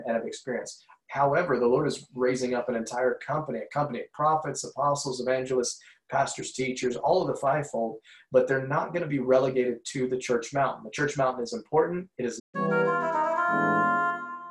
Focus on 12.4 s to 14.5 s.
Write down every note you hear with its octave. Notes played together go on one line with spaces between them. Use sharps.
E3 G3 B3 C#5
A#4
F4
E4
D#4
E4
F4
A2 E3 G#3 B3 D4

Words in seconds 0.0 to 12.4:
and have experienced. However, the Lord is raising up an entire company, a company of prophets, apostles, evangelists, pastors, teachers, all of the fivefold, but they're not going to be relegated to the church mountain. The church mountain is important, it is